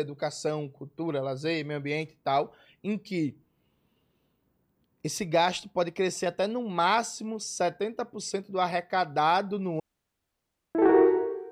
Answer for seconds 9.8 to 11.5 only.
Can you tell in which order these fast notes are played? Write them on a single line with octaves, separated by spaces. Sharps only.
E4 A4 G4 F#4 A#4